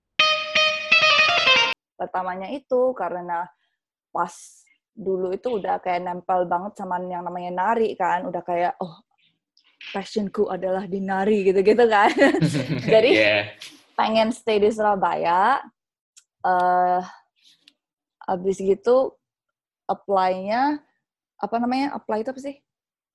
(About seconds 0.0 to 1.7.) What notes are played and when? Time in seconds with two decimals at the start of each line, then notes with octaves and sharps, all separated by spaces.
0.20 D#5
0.57 D#5
0.93 E5
1.02 D#5
1.11 D5
1.19 D#5
1.29 F5
1.38 E5
1.47 C5
1.56 A#4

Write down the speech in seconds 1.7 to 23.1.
Pertamanya itu karena pas dulu itu udah kayak nempel banget sama yang namanya nari kan, udah kayak oh passionku adalah di nari gitu-gitu kan. Jadi Yeah. pengen stay di Surabaya. eh habis gitu apply-nya apa namanya? Apply itu apa sih?